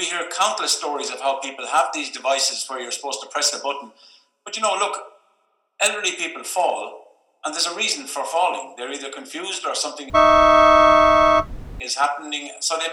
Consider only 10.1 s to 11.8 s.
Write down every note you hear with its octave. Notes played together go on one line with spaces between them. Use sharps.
D#4 E5 C#6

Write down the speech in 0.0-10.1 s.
hear countless stories of how people have these devices where you're supposed to press the button, but you know, look, elderly people fall. And there's a reason for falling. They're either confused or something